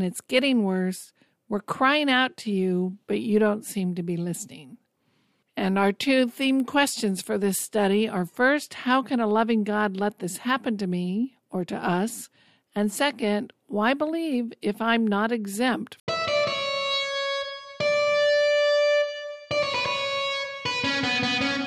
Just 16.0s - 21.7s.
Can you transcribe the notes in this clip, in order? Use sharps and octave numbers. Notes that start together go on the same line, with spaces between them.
E5
D5
C#5
D5
D5
C#5
B4
C#5
B4
C#4
B3
B3
C#4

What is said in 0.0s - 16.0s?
it's getting worse. We're crying out to you, but you don't seem to be listening. And our two theme questions for this study are first, how can a loving God let this happen to me or to us? And second, why believe if I'm not exempt